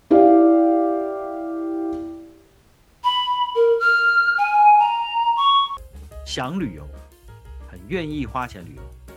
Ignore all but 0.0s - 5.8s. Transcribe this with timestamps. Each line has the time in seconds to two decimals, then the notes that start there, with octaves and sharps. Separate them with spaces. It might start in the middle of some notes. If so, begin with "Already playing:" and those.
0.10 E4 G4 D5 F5
3.04 B5
3.55 A#4
3.80 F6
4.38 G#5
4.79 A#5
5.37 C#6